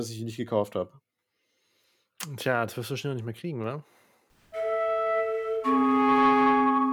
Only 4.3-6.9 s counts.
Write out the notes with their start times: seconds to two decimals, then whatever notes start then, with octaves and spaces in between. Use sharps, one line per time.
4.55 A4 E5
5.64 C4 G#4 C#6